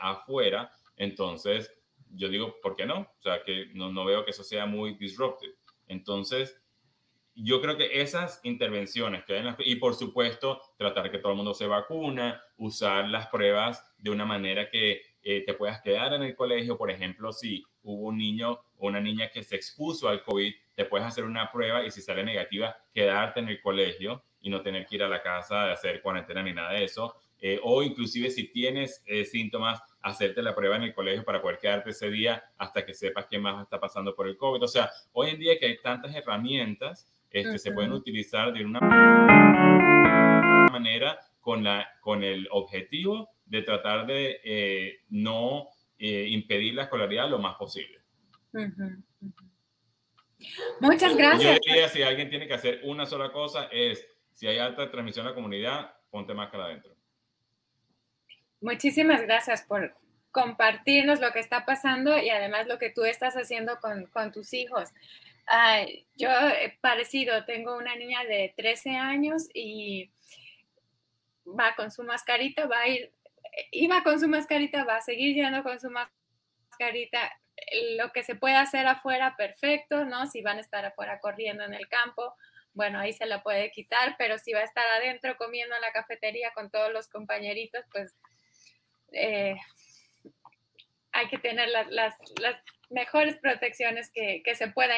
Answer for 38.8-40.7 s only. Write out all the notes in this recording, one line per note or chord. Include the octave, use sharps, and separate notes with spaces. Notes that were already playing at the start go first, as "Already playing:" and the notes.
Already playing: F3 G#3 C4
A#3 A#4
D3 F#3 G#3 A3 D4 G#4
F#3 F#4
F4
E3 A3 C#4 E4
F4